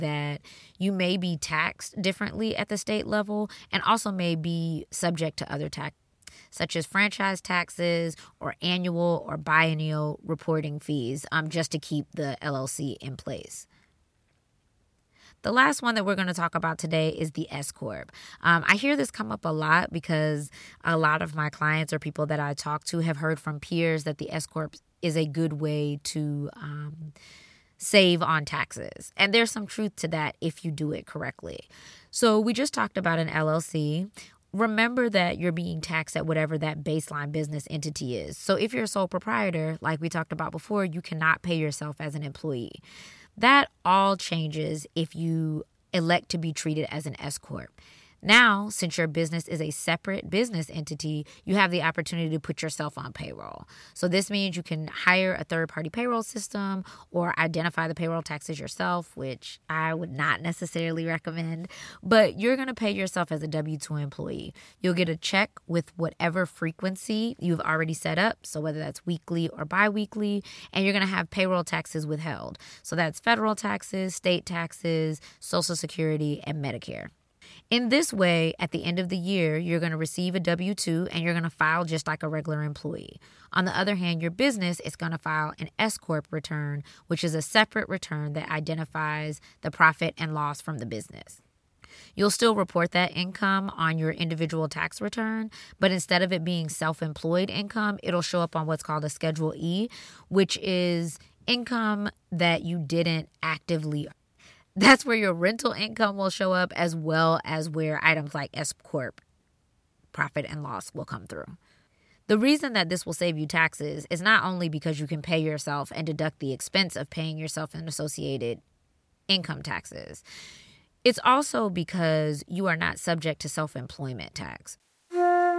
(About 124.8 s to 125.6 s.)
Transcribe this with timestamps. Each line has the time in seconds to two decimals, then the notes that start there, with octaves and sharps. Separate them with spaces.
125.12 F4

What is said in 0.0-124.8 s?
that you may be taxed differently at the state level and also may be subject to other tax such as franchise taxes or annual or biennial reporting fees um, just to keep the LLC in place. The last one that we're going to talk about today is the S Corp. Um, I hear this come up a lot because a lot of my clients or people that I talk to have heard from peers that the S Corp is a good way to um, save on taxes. And there's some truth to that if you do it correctly. So, we just talked about an LLC. Remember that you're being taxed at whatever that baseline business entity is. So, if you're a sole proprietor, like we talked about before, you cannot pay yourself as an employee. That all changes if you elect to be treated as an S Corp. Now, since your business is a separate business entity, you have the opportunity to put yourself on payroll. So, this means you can hire a third party payroll system or identify the payroll taxes yourself, which I would not necessarily recommend, but you're going to pay yourself as a W 2 employee. You'll get a check with whatever frequency you've already set up, so whether that's weekly or bi weekly, and you're going to have payroll taxes withheld. So, that's federal taxes, state taxes, Social Security, and Medicare. In this way, at the end of the year, you're going to receive a W 2 and you're going to file just like a regular employee. On the other hand, your business is going to file an S Corp return, which is a separate return that identifies the profit and loss from the business. You'll still report that income on your individual tax return, but instead of it being self employed income, it'll show up on what's called a Schedule E, which is income that you didn't actively that's where your rental income will show up, as well as where items like S Corp profit and loss will come through. The reason that this will save you taxes is not only because you can pay yourself and deduct the expense of paying yourself and associated income taxes. It's also because you are not subject to self employment tax.